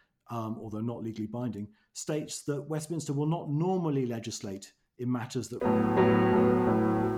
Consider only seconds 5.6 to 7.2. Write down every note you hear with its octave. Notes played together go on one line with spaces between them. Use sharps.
A2 F#3 B3
A2 F#3 B3
A2 F#3 B3
A2 F#3 B3
F#3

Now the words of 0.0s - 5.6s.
um, although not legally binding, states that Westminster will not normally legislate in matters that